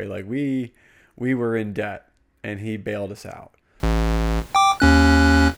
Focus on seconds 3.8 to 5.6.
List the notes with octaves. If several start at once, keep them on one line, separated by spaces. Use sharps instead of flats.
A1
G5 D6
D#2 C#4 F#6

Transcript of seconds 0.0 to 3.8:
Like we we were in debt and He bailed us out.